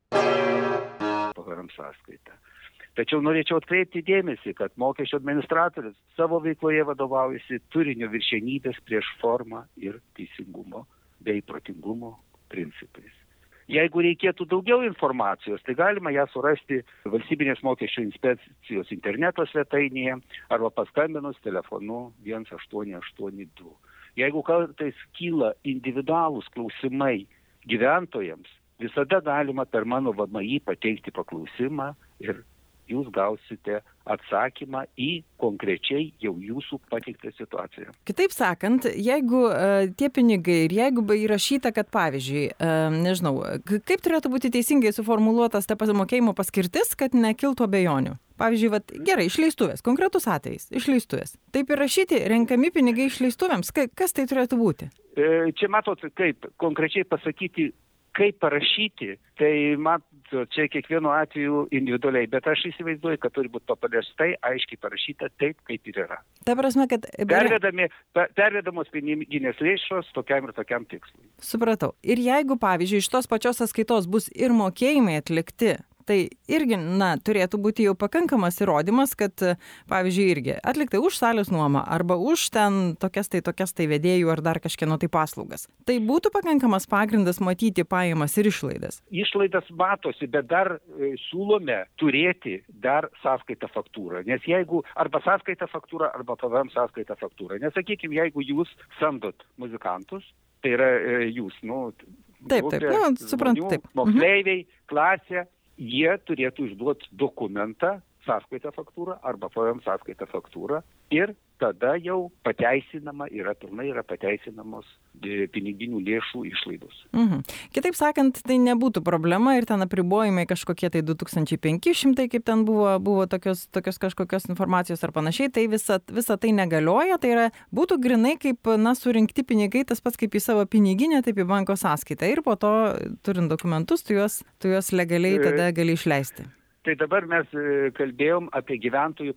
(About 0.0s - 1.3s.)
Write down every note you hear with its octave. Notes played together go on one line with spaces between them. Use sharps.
A#2 C#3 G4
G#2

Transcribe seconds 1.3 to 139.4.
PVM sąskaita. Tačiau norėčiau atkreipti dėmesį, kad mokesčio administratorius savo veikloje vadovaujasi turinio viršenybės prieš formą ir teisingumo bei protingumo principais. Jeigu reikėtų daugiau informacijos, tai galima ją surasti valstybinės mokesčių inspekcijos interneto svetainėje arba paskambinus telefonu 1882. Jeigu kartais kyla individualūs klausimai gyventojams, visada galima per mano VMI pateikti paklausimą ir jūs gausite atsakymą į konkrečiai jau jūsų pateiktą situaciją. Kitaip sakant, jeigu uh, tie pinigai ir jeigu įrašyta, kad pavyzdžiui, uh, nežinau, kaip turėtų būti teisingai suformuoluotas ta pasimokėjimo paskirtis, kad nekiltų abejonių. Pavyzdžiui, vat, gerai, išleistuvės, konkretus atvejais, išleistuvės. Taip ir rašyti, renkami pinigai išleistuvėms, kas tai turėtų būti? E, čia matot, kaip konkrečiai pasakyti, kaip parašyti, tai mat, čia kiekvienu atveju individualiai, bet aš įsivaizduoju, kad turi būti paprastai, aiškiai parašyta taip, kaip ir yra. Ta prasme, kad... Pervedami, pervedamos piniginės lėšos tokiam ir tokiam tikslui. Supratau. Ir jeigu, pavyzdžiui, iš tos pačios sąskaitos bus ir mokėjimai atlikti, tai irgi, na, turėtų būti jau pakankamas įrodymas, kad, pavyzdžiui, irgi atliktai už salės nuomą arba už ten tokias tai tokias tai vedėjų ar dar kažkieno tai paslaugas. Tai būtų pakankamas pagrindas matyti pajamas ir išlaidas. Išlaidas matosi, bet dar e, siūlome turėti dar sąskaitą faktūrą. Nes jeigu arba sąskaitą faktūrą, arba PVM sąskaitą faktūrą. Nes sakykime, jeigu jūs samdot muzikantus, tai yra e, jūs, nu, Taip, taip, nu, suprantu, taip. Moksleiviai, klasė, jie turėtų išduoti dokumentą, sąskaitą faktūrą arba PVM sąskaitą faktūrą ir tada jau pateisinama yra pilnai yra pateisinamos e, piniginių lėšų išlaidos. Mhm. Kitaip sakant, tai nebūtų problema ir ten apribojimai kažkokie tai 2500, kaip ten buvo, buvo tokios, tokios kažkokios informacijos ar panašiai, tai visa, visa tai negalioja, tai yra būtų grinai kaip, na, surinkti pinigai, tas pats kaip į savo piniginę, taip į banko sąskaitą ir po to, turint dokumentus, tu juos, tu juos legaliai tada gali išleisti. Tai dabar mes e, kalbėjom apie gyventojų